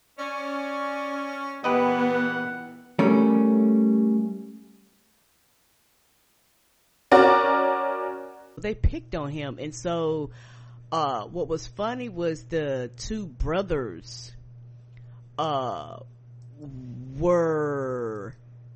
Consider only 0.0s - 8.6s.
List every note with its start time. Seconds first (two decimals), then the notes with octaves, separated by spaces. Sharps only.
0.19 C#4 D5
1.64 A#2 E3 B3 G4 B4 D#5 F#5
2.99 G3 A3 C#4 A#4
7.11 C#4 F#4 A#4 D5